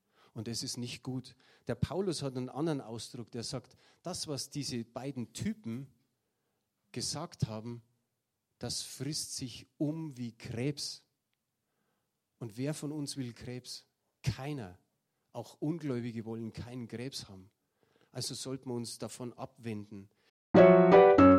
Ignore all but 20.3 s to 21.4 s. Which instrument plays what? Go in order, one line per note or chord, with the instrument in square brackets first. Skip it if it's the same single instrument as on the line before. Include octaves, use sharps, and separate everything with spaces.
[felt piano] F3 F#3 F#4 C#5 E5
G4 B4 D5 F#5
F#2 C#4 E6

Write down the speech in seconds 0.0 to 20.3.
Und das ist nicht gut. Der Paulus hat einen anderen Ausdruck, der sagt, das, was diese beiden Typen gesagt haben, das frisst sich um wie Krebs. Und wer von uns will Krebs? Keiner. Auch Ungläubige wollen keinen Krebs haben. Also sollten wir uns davon abwenden.